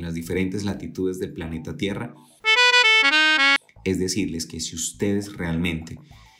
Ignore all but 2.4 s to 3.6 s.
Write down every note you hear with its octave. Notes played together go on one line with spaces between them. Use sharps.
A4
B4
B4
A4
C#4
D#4
C#4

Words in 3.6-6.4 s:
es decirles que si ustedes realmente